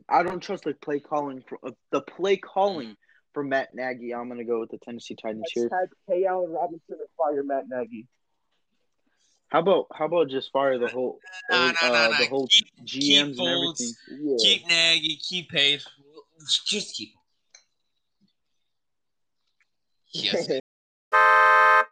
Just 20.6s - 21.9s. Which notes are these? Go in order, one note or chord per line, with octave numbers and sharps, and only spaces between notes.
A4 C5 D#5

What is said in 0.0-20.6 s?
I don't trust the play calling for uh, the play calling for Matt Nagy. I'm gonna go with the Tennessee Titans here. Hashtag pay Allen Robinson and fire Matt Nagy. How about how about just fire the whole No, uh, no, no, no. the whole Keep- GMs keep and Foles. everything? Yeah. Keep Nagy, keep Pace. Just keep. Yes.